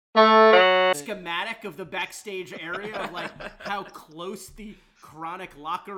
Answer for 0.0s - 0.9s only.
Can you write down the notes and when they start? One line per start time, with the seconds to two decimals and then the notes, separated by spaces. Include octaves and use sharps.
0.15 A3
0.52 F#3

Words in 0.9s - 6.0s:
schematic of the backstage area of like how close the KroniK locker